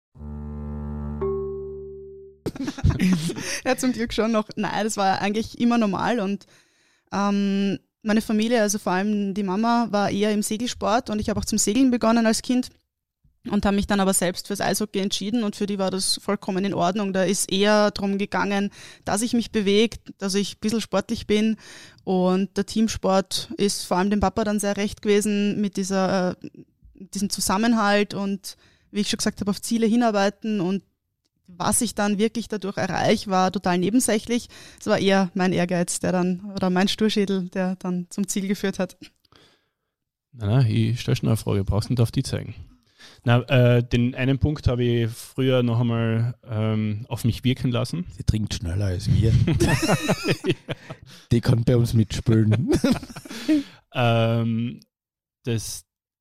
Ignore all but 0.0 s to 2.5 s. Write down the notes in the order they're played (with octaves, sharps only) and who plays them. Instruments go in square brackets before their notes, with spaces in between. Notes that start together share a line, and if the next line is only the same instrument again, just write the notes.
[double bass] D2
[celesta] G4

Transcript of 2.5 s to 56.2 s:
ja, zum Glück schon noch. Nein, das war eigentlich immer normal und ähm, meine Familie, also vor allem die Mama, war eher im Segelsport und ich habe auch zum Segeln begonnen als Kind und habe mich dann aber selbst fürs Eishockey entschieden und für die war das vollkommen in Ordnung. Da ist eher darum gegangen, dass ich mich bewege, dass ich ein bisschen sportlich bin und der Teamsport ist vor allem dem Papa dann sehr recht gewesen mit dieser, äh, diesem Zusammenhalt und wie ich schon gesagt habe, auf Ziele hinarbeiten und was ich dann wirklich dadurch erreiche, war total nebensächlich. Es war eher mein Ehrgeiz, der dann, oder mein Sturschädel, der dann zum Ziel geführt hat. Nein, nein, ich stelle schon eine Frage, brauchst du nicht auf die zeigen. Na, äh, den einen Punkt habe ich früher noch einmal ähm, auf mich wirken lassen. Sie trinkt schneller als wir. Die kann bei uns mitspielen. Ähm, das